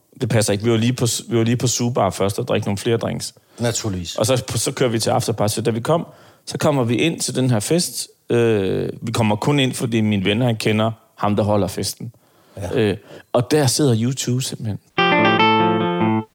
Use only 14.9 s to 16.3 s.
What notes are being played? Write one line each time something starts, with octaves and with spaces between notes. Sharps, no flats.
F3 G4
D4
A2
G4
A2 A4
F3
F3
A2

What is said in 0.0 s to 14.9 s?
det passer ikke, vi var lige på, vi var lige på Subar først og drikke nogle flere drinks. Naturligvis. Og så, så kører vi til afterparty. Så da vi kom, så kommer vi ind til den her fest. Øh, vi kommer kun ind, fordi min ven, han kender ham, der holder festen. Ja. Øh, og der sidder YouTube simpelthen.